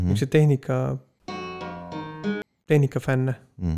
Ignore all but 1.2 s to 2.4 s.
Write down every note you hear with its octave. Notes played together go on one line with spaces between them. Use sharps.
F2 F#4
F2
D#3
G#3